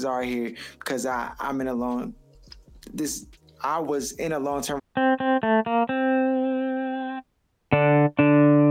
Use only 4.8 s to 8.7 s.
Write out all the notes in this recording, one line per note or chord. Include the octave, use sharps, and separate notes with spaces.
C4
C4
A3
A#3
C4
D3 D4
D3 D4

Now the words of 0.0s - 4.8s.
are here because I, I'm in a long this I was in a long-term